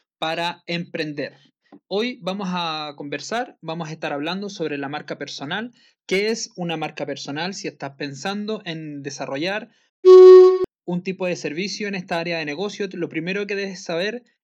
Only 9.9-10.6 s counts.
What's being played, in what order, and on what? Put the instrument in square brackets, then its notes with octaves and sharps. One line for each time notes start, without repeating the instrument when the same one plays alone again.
[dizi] F#4